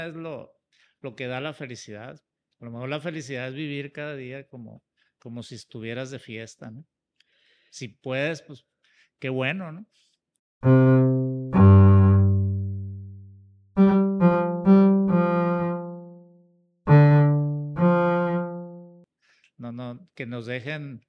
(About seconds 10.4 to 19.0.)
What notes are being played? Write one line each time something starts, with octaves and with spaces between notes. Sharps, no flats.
C3
G2
G3
F3
G3
F3
D3
F3